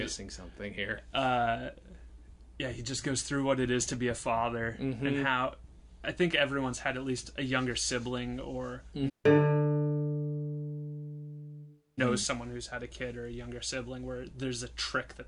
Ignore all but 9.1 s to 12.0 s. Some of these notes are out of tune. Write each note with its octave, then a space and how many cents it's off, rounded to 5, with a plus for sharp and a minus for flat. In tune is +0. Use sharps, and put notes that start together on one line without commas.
D3 +15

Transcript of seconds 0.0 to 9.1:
missing something here." Uh, yeah, he just goes through what it is to be a father Mm-hmm. and how I think everyone's had at least a younger sibling or Mm-hmm.